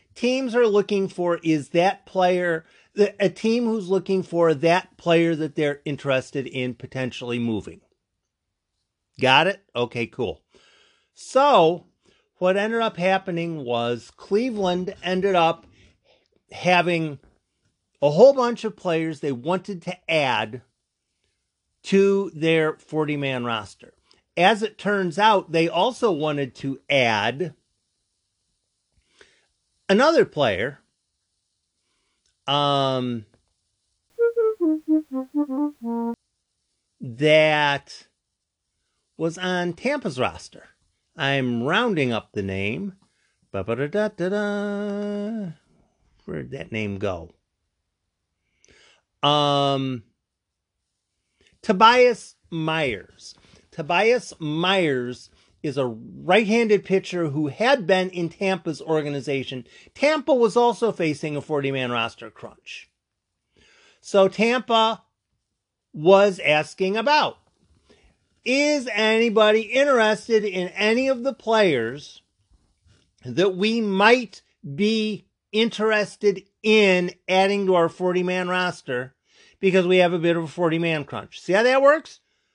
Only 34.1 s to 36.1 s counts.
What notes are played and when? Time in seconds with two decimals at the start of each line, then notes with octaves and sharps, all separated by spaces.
34.19 A#4
34.36 A#4
34.41 A4
34.60 F4
34.64 D#4
34.88 D#4
35.11 C4
35.34 D4
35.48 C4
35.57 D4
35.81 A#3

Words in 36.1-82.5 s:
that was on Tampa's roster. I'm rounding up the name. Ba-ba-da-da-da-da. Where'd that name go? Um, Tobias Myers. Tobias Myers is a right-handed pitcher who had been in Tampa's organization. Tampa was also facing a 40-man roster crunch. So Tampa was asking about, is anybody interested in any of the players that we might be interested in adding to our 40-man roster because we have a bit of a 40-man crunch? See how that works?